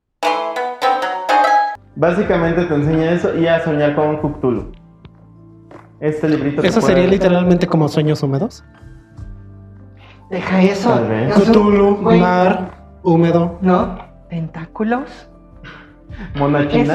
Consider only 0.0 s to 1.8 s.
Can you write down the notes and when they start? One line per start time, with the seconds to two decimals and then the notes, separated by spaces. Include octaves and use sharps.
0.23 E3 A3 C6
0.56 B3
0.82 D3 B3 C4
1.02 F#3
1.29 D4 F#4 G#4 C5
1.44 E5 G#5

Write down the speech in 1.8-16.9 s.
Básicamente te enseña eso y a soñar con Cthulhu. Este librito. te Eso sería literalmente como sueños húmedos. Deja eso. Tal vez. Eso- Cthulhu, mar, húmedo. No, tentáculos. Mona china.